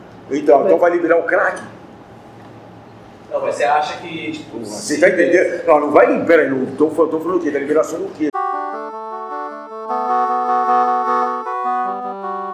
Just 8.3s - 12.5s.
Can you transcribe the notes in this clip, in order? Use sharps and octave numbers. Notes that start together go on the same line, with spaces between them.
F#4 G4
D4
A3 A4
A3
F#4
D4
A3
A3
B3 A4
F#4
B3
F#4
B3
F#4
B3
F#4
F#4 B4
B3
G3
G3
F#4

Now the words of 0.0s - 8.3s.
Então, então vai liberar o crack? Não, mas você acha que. Tipo, Você tá entendendo? Não, não vai. Peraí, não tô, falando- o quê? Da liberação do quê?